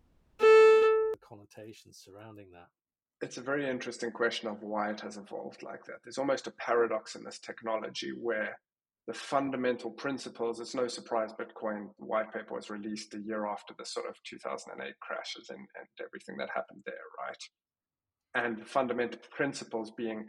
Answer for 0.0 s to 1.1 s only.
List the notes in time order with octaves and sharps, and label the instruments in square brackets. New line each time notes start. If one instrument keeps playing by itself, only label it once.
[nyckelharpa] A4